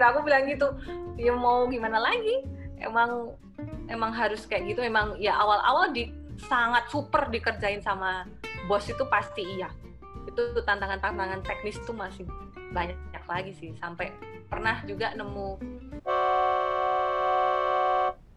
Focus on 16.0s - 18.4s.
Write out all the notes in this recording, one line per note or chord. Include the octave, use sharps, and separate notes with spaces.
F#4 C5 D5 E5 F#5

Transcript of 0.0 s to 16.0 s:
Aku bilang gitu. Ya mau gimana lagi? Emang emang harus kayak gitu. Emang ya awal-awal di sangat super dikerjain sama bos itu pasti iya. Itu tantangan-tantangan teknis itu masih banyak lagi sih. Sampai pernah juga nemu